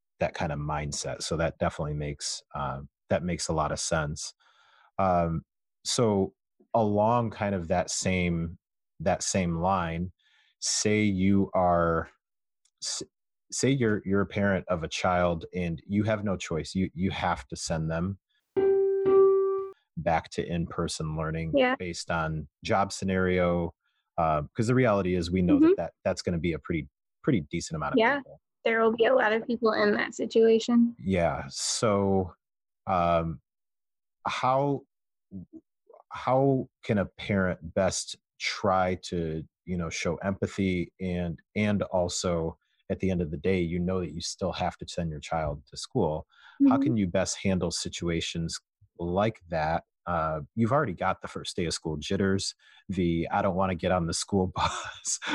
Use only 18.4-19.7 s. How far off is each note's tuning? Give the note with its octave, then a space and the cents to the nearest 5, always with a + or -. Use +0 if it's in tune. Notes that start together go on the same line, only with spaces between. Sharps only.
G4 -10
G4 -20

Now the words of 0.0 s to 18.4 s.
that kind of mindset so that definitely makes uh, that makes a lot of sense um, so along kind of that same that same line, say you are say you're you're a parent of a child and you have no choice. You you have to send them